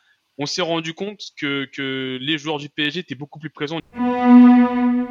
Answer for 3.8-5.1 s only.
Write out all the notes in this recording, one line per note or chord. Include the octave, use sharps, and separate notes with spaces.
B3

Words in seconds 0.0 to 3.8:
on s'est rendu compte que, que les joueurs du PSG étaient beaucoup plus présents au